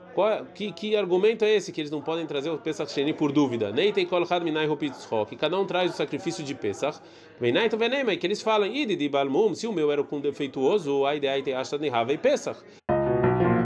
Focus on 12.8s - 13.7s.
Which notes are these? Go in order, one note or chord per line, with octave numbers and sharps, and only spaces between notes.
C#2 D#5
B2
B1
A#2 F3